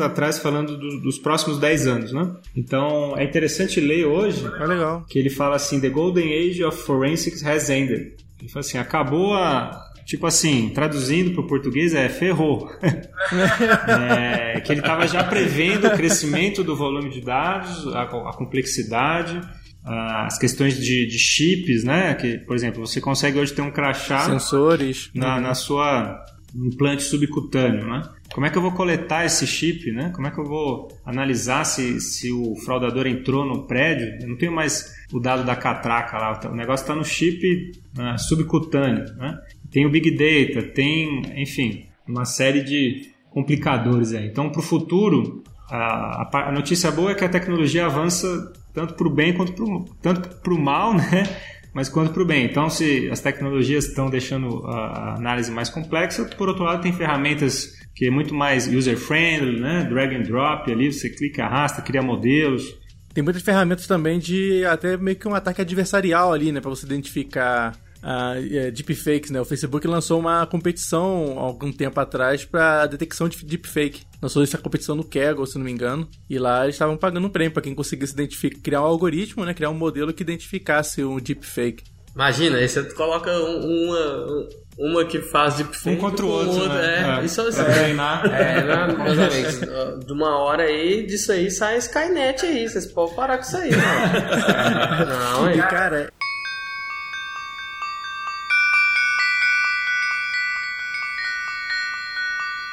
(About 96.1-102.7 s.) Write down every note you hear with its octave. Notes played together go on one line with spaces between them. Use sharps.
C#6 C#7
G6
G6
D6
G6
D6
G6
D6
G6
D6
F#6 D7
D6 D7
F#6 C#7
D6 B6
F#6 C#7
D6
F#6
C#7
D6
F#6 B6
D6
B6
F#6
C#7
D6
A#6
F#6 B6
D6
F#6 A#6
D6
F#6
D6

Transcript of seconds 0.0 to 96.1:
atrás falando do, dos próximos 10 anos, né? Então é interessante ler hoje é legal. que ele fala assim: The Golden Age of Forensics has ended. Ele fala assim: acabou a. Tipo assim, traduzindo para o português é ferrou. é, que ele estava já prevendo o crescimento do volume de dados, a, a complexidade, as questões de, de, chips, né? Que, por exemplo, você consegue hoje ter um crachá. Sensores. Na, na sua implante subcutâneo, né? Como é que eu vou coletar esse chip, né? Como é que eu vou analisar se, se o fraudador entrou no prédio? Eu não tenho mais o dado da catraca lá, o negócio está no chip né, subcutâneo, né? Tem o Big Data, tem, enfim, uma série de complicadores aí. Então, para o futuro, a, a, notícia boa é que a tecnologia avança tanto para o bem quanto para o tanto para o mal, né? mas quanto para o bem. Então, se as tecnologias estão deixando a análise mais complexa, por outro lado, tem ferramentas que é muito mais user-friendly, né? drag and drop, ali você clica, arrasta, cria modelos. Tem muitas ferramentas também de até meio que um ataque adversarial ali, né? Para você identificar uh, deepfakes, né? O Facebook lançou uma competição algum tempo atrás para detecção de deepfake. Lançou essa competição no Kaggle, se não me engano. E lá eles estavam pagando um prêmio para quem conseguisse identificar, criar um algoritmo, né? Criar um modelo que identificasse um deepfake. Imagina, aí você coloca uma, uma que faz deepfake um contra o outro, outro né? é, é, isso é, treinar. É, né, meus amigos, de uma hora aí, disso aí sai Skynet aí, vocês podem parar com isso aí, Não, e, cara,